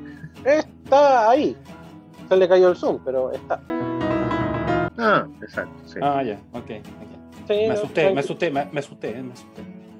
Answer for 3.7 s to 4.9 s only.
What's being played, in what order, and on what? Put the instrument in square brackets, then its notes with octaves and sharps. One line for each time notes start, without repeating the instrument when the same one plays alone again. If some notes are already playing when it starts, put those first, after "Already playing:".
Already playing: [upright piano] B3 E4
B2
C2 D#4
E4
A#2
E4
D2 D#4
E4
E3
D#4 F4